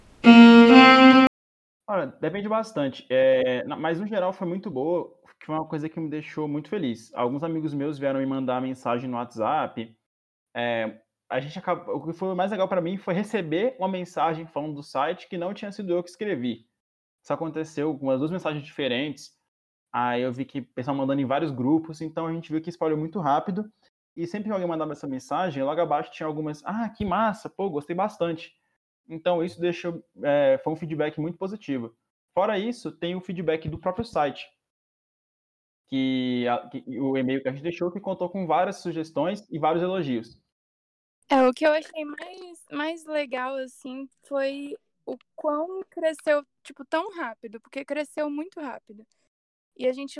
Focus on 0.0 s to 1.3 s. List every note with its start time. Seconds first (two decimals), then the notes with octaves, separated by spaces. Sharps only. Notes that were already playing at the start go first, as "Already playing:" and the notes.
0.24 A#3
0.73 C4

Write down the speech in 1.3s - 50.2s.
Olha, depende bastante, é, mas no geral foi muito boa, que foi uma coisa que me deixou muito feliz. Alguns amigos meus vieram me mandar mensagem no WhatsApp, é, a gente acabou, o que foi mais legal para mim foi receber uma mensagem falando do site que não tinha sido eu que escrevi. Isso aconteceu com as duas mensagens diferentes. Aí eu vi que o pessoal mandando em vários grupos, então a gente viu que espalhou muito rápido. E sempre que alguém mandava essa mensagem, logo abaixo tinha algumas, ah, que massa, pô, gostei bastante. Então isso deixou, é, foi um feedback muito positivo. Fora isso, tem o feedback do próprio site, que, a, que o e-mail que a gente deixou que contou com várias sugestões e vários elogios. É, o que eu achei mais, mais legal, assim, foi o quão cresceu, tipo, tão rápido, porque cresceu muito rápido. E a gente